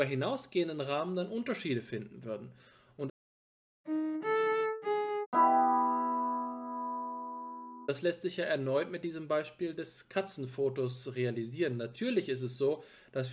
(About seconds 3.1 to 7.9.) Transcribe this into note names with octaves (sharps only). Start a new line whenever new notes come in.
D#4
A4
G#4
B3 E4 G4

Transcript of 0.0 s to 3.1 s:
hinausgehenden Rahmen dann Unterschiede finden würden. Und